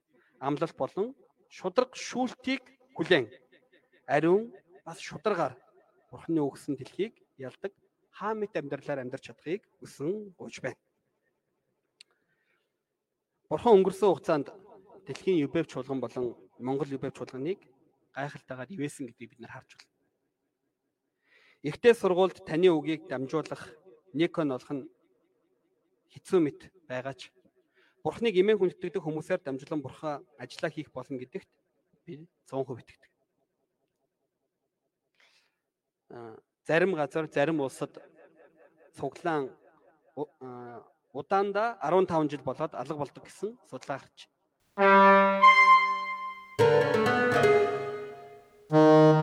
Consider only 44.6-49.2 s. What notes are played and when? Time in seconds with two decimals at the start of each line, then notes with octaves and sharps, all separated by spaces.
44.79 G3
45.42 C6
46.59 D3 A#4 B4
46.81 C#4
46.94 A3
47.06 B3
47.32 C#3 A#3 D#5
47.43 G#4
48.72 D#3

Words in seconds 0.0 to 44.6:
амлалт болон шудраг шүүлтийг хүлээн ариун бас шударгаар Бурхны өгсөн дэлхийг ялдаг хаамт амьдралаар амьдарч чадахыг хүсэн гуйж байна. Бурхан өнгөрсөн хугацаанд дэлхийн ЮБЭВ чуулган болон Монгол ЮБЭВ чуулганыг гайхалтайгаар ивэсэн гэдгийг бид нар харж байна. Ихтэй сургуульд таны үгийг дамжуулах Никон олох нь хэцүү мэт байгаач Бурхныг эмээн хүндэтгдэг хүмүүсээр дамжуулан бурхан ажиллаа хийх болно гэдэгт би 100% итгэдэг. Зарим газар, зарим улсад цуглаан удаанда 15 жил болоод алга болдог гэсэн судалгаа гарч